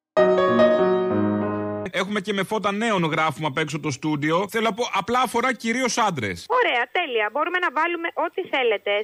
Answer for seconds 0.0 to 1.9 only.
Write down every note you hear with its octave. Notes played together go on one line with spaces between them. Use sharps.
F#3 D#5
C#5
A#2
D#5
F#3
G#2
G#3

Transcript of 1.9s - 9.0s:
Έχουμε και με φώτα νέων γράφουμε απ' έξω το στούντιο. Θέλω να πω απλά αφορά κυρίως άντρες. Ωραία, τέλεια. Μπορούμε να βάλουμε ό,τι θέλετε.